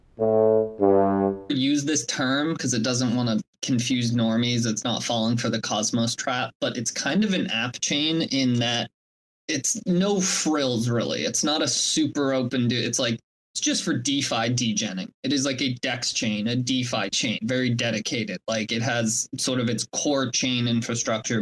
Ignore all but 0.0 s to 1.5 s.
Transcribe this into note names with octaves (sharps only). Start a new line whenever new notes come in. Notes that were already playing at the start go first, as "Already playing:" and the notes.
A2
G2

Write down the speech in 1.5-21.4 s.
used this term because it doesn't want to confuse normies. It's not falling for the Cosmos trap, but it's kind of an app chain in that it's no frills really. It's not a super open. Do it's like it's just for DeFi degening. It is like a DEX chain, a DeFi chain, very dedicated. Like it has sort of its core chain infrastructure